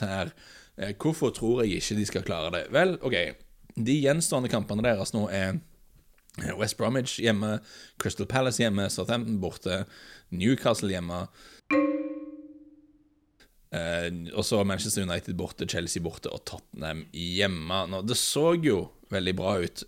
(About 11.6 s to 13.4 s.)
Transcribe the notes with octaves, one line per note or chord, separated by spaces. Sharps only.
D4 D#4 C5 C#5